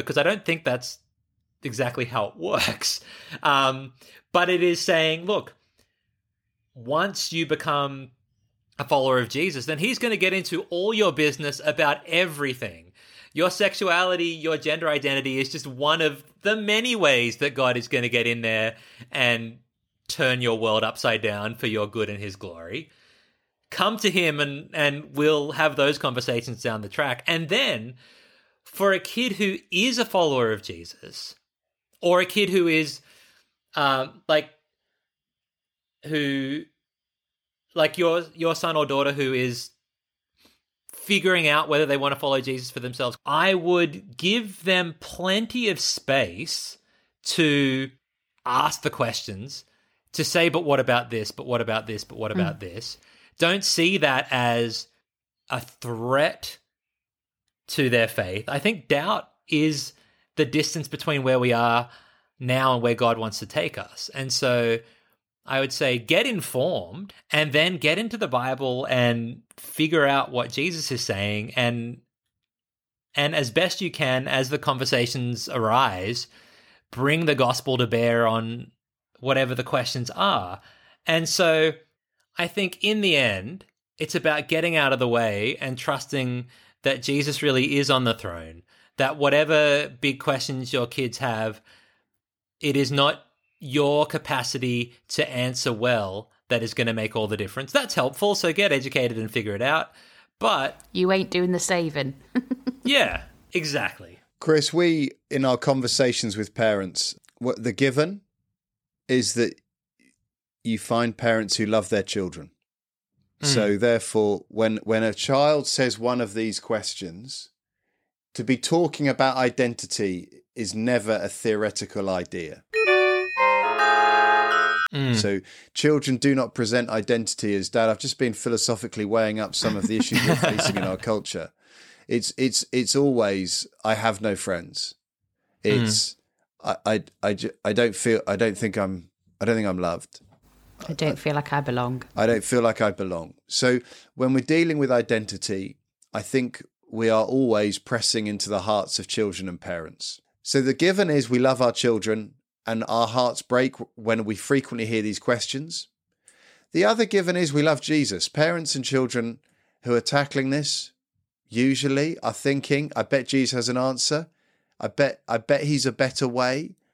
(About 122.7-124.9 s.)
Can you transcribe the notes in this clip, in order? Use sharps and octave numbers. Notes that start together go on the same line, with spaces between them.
A4 A#6 D#7
F#4 D5
G3 C5 A#5
A2 F4 G#4
G#5 D#6 G6 A#6
E6 F#6